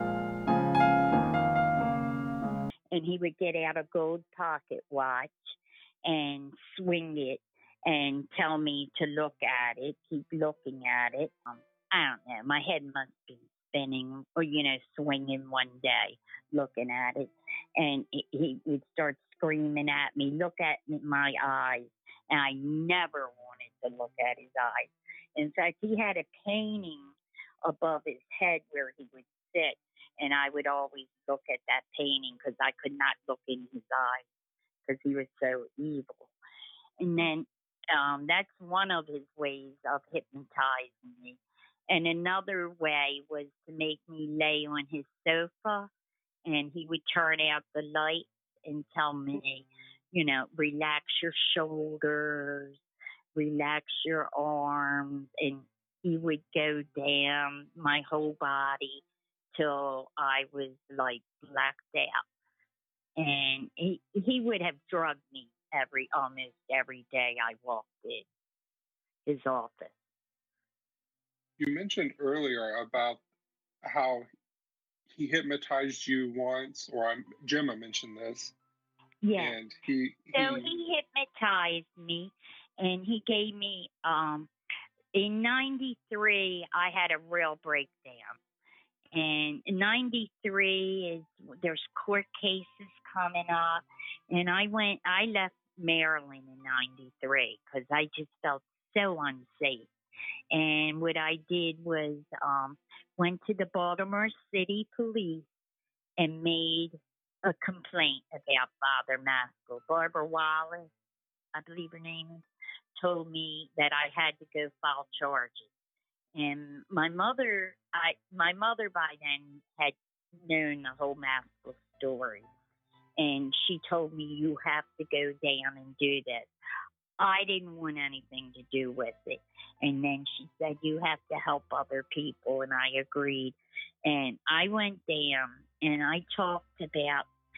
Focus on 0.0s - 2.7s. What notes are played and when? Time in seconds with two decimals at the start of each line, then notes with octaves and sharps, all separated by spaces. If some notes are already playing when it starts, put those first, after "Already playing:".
Already playing: A#2 F3 G#3 F5
0.47 C#3 F3 G#3 G#5
0.75 G#5
0.80 F5
1.12 F2 D#3 A#3 G#5
1.34 F5
1.56 F5
1.77 C#3 A#3
2.42 C#3 G#3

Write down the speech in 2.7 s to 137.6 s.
and he would get out a gold pocket watch and swing it and tell me to look at it, keep looking at it. Um, I don't know, my head must be spinning or you know swinging one day looking at it and he- would start screaming at me, look at my eyes. And I never wanted to look at his eyes. In fact, he had a painting above his head where he would sit. And I would always look at that painting because I could not look in his eyes because he was so evil. And then um, that's one of his ways of hypnotizing me. And another way was to make me lay on his sofa and he would turn out the lights and tell me, you know, relax your shoulders, relax your arms, and he would go down my whole body till I was like blacked out. And he he would have drugged me every almost every day I walked in his office. You mentioned earlier about how he hypnotized you once, or I'm, Gemma mentioned this, Yeah. and he, So he he hypnotized me and he gave me um in 93 I had a real breakdown. And 93 is there's court cases coming up and I went I left Maryland in 93 cuz I just felt so unsafe. And what I did was um went to the Baltimore City Police and made a complaint about Father Maskell. Barbara Wallace, I believe her name is, told me that I had to go file charges. And my mother, I my mother by then had known the whole Maskell story, and she told me you have to go down and do this. I didn't want anything to do with it. And then she said, You have to help other people. And I agreed. And I went down and I talked about